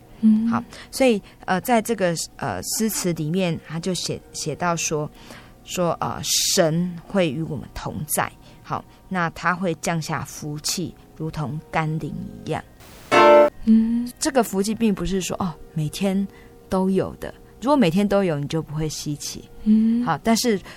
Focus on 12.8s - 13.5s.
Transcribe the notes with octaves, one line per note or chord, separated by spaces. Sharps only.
A3 D4 F4 A#4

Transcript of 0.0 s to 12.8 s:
嗯，好，所以呃，在这个呃诗词里面，他就写写到说。说啊、呃，神会与我们同在，好，那他会降下福气，如同甘霖一样。